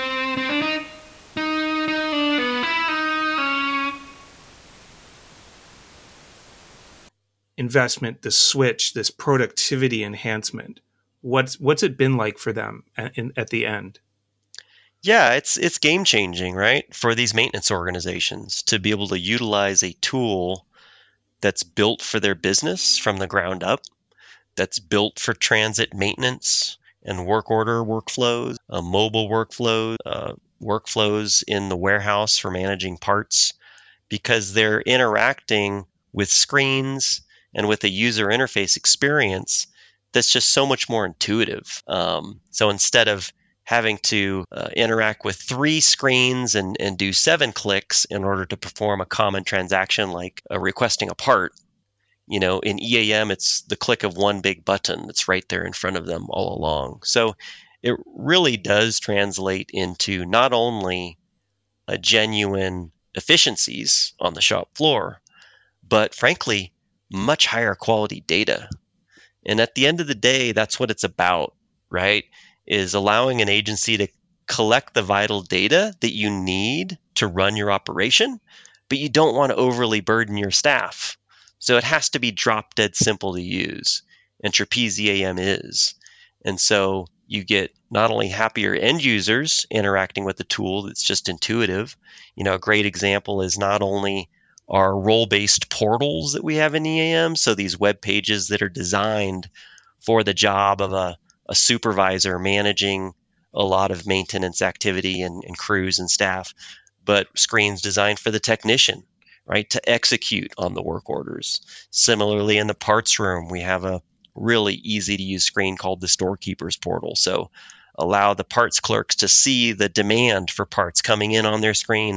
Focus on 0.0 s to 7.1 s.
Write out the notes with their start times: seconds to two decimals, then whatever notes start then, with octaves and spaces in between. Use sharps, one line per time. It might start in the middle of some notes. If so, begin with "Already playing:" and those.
Already playing: C4
0.37 C4
0.49 D4
0.62 D#4
1.37 D#4
1.88 D#4
2.12 D4
2.38 B3
2.63 E4
2.88 D#4
3.38 C#4